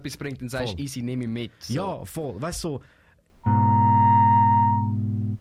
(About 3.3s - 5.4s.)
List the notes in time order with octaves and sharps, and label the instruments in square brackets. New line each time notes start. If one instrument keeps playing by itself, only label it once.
[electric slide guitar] G#2 B2 [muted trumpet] A#5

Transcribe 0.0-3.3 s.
etwas bringt, dann sagst du, Voll. easy, nehme ich mit. So. Ja, voll. Weißt du, so,